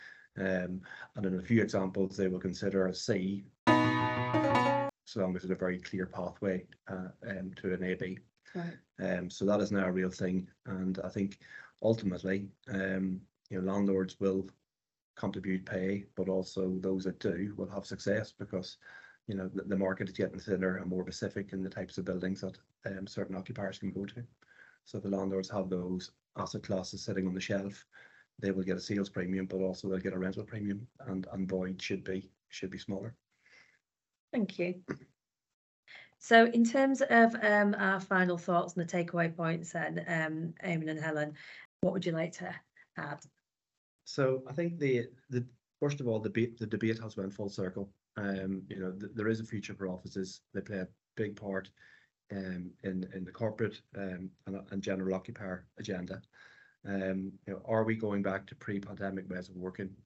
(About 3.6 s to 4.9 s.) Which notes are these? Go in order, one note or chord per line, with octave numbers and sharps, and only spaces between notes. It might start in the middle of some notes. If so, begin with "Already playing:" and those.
B2 B3 D#4
B2
B2
B2
B2 D#4
C#4
B2 B3
C#4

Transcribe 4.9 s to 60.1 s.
so long as there's a very clear pathway uh, um, to an AB. Right. Um, so that is now a real thing, and I think ultimately, um, you know, landlords will contribute pay, but also those that do will have success because you know the, the market is getting thinner and more specific in the types of buildings that um, certain occupiers can go to. So the landlords have those asset classes sitting on the shelf. They will get a sales premium, but also they'll get a rental premium, and and void should be should be smaller. Thank you. So in terms of um, our final thoughts and the takeaway points then, um, Eamon and Helen, what would you like to add? So I think the the first of all, the debate the debate has went full circle. Um, you know, th- there is a future for offices. They play a big part um, in in the corporate um, and, and general occupier agenda. Um, you know, are we going back to pre-pandemic ways of working?